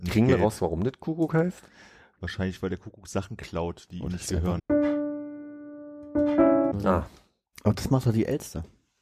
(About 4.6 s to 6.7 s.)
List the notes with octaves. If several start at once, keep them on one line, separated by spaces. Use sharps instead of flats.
D4
D4
C#4 E4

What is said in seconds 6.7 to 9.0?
nur- Ah, Aber das macht doch die Elster.